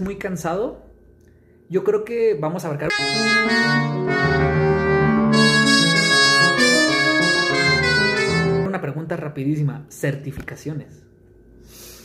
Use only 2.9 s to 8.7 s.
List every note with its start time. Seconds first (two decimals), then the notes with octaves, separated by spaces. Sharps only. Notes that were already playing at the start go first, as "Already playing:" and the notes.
Already playing: G#4
2.99 C#3
3.13 A3
3.29 A3
3.45 A#3 F#4
3.61 D3
3.76 A#3
3.92 F#3
4.07 C#3 F#4
4.23 D#2
4.38 D#2 G4
4.54 D#2
4.70 G3
4.85 D3
5.02 D2
5.17 D3
5.32 A3 C#5
5.48 A3
5.63 C#4 C#5
5.79 E3
5.94 G#3 C#5
6.11 C#3
6.25 C#3
6.41 F3
6.57 B3 D5
6.73 D#4
6.88 C#3 C#5
7.04 D#4
7.19 F3 C#5
7.35 F3
7.50 C#3 C5
7.66 D#2
7.82 C3 B4
7.97 G#3
8.13 C3 A4
8.28 E2
8.44 C3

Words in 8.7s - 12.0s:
una pregunta rapidísima. Certificaciones.